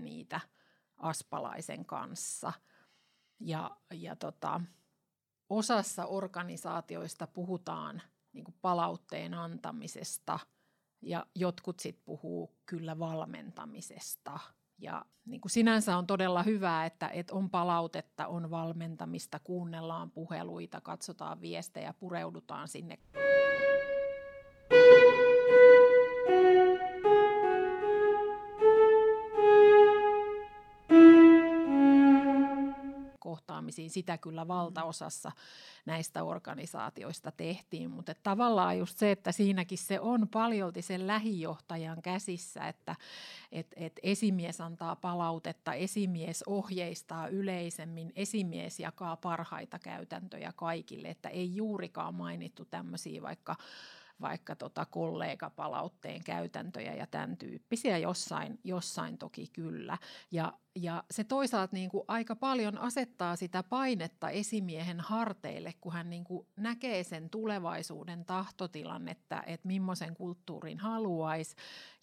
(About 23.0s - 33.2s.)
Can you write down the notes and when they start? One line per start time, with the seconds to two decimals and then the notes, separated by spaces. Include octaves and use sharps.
23.17 C#5
24.72 B4
25.50 B4
26.27 F#4
27.04 G#4
27.43 F#4
27.82 G#4
28.59 A4
29.37 G#4
30.91 E4
31.69 C#4